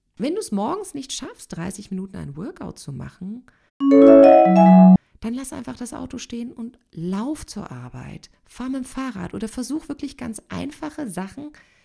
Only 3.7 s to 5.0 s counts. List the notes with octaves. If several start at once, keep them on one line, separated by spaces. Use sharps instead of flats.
C#4
A4 C#5
E4
C#5 E5
E4 D#5 F#5
F#3
E5 G#5
F#3